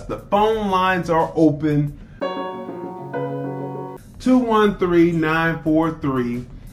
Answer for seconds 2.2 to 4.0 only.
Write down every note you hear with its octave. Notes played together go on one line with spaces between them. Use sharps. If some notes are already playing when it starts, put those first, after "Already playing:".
F#3 C#5
F#3
A#2
F3
F#3
C#3
C#3 B4
C#3
F#3
F#3
F#3